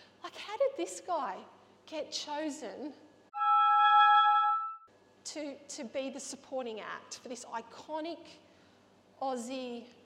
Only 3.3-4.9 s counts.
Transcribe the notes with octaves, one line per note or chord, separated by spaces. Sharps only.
G#5 E6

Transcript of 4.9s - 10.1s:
to, to be the supporting act for this iconic Aussie